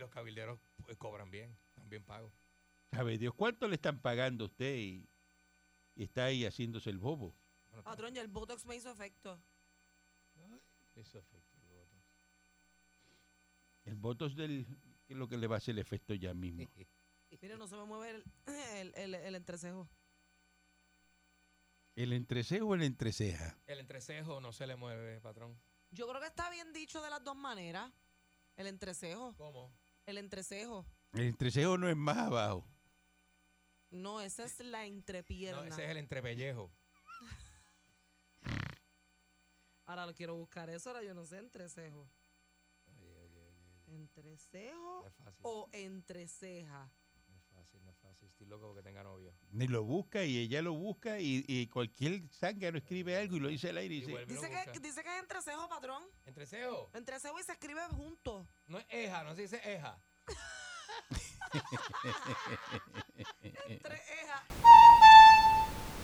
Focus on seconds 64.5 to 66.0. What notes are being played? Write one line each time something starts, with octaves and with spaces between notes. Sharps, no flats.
A#5
A5
A#5
A5